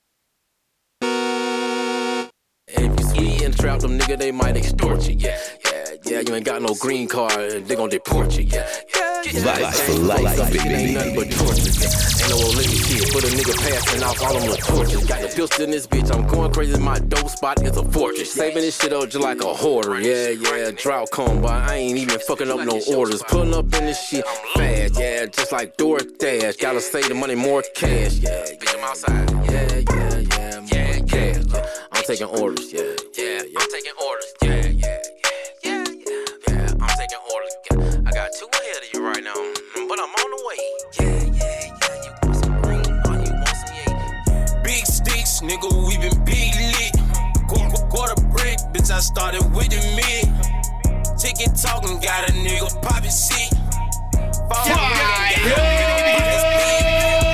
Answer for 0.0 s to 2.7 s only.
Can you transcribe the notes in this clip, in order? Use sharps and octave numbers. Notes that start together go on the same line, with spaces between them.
B3 F#4 A#4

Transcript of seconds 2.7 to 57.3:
If you sweet and trap them, nigga, they might extort you. Yeah, yeah, yeah. You ain't got no green card, they gon' deport you. Yeah, yeah. Life for life, It baby. ain't nothing but torture. Yeah. No Olympic shit. Put a nigga passing off all them little torches. Got the pistol in this bitch. I'm going crazy. My dope spot is a fortress. Saving this shit up just like a hoarder. Yeah, yeah. Drought come by. I ain't even fucking up no orders. Pulling up in this shit fast. Yeah, just like DoorDash. Gotta save the money, more cash. Yeah. Yeah, yeah, yeah. More cash. Yeah. I'm taking orders. Yeah, yeah, yeah. I'm taking orders. Yeah, yeah, yeah, yeah, yeah. I'm taking orders. I got two ahead of you right now, but I'm on the way. Yeah, nigga, we been big lit. Qu- qu- Quarter brick, bitch, I started with the mid. Ticket talking, got a nigga poppin' shit. Phone ringing, got a nigga poppin' big.